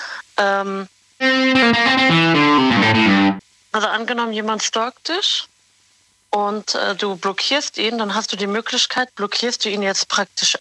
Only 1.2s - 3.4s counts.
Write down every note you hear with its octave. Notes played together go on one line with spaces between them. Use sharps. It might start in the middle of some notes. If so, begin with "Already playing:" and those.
Already playing: C4
C4
A#3
A#3
C4
C4
E3
D3
C3
A#2
G2
A2
A2
G2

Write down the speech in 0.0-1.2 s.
Ähm,